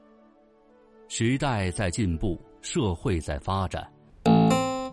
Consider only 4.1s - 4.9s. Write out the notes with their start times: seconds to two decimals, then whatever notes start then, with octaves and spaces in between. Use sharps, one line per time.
4.26 A1
4.51 C4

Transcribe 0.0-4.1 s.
时代在进步，社会在发展，